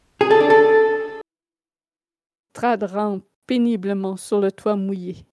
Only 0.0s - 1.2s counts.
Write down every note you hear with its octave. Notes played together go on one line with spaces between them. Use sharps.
G#4
A4
D4
A4